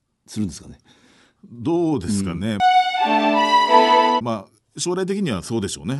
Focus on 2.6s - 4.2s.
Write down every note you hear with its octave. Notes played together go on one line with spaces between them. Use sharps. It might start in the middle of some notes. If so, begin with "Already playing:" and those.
Already playing: F#5
A3 D4 G4 A5
B5
B3 E4 A4 B5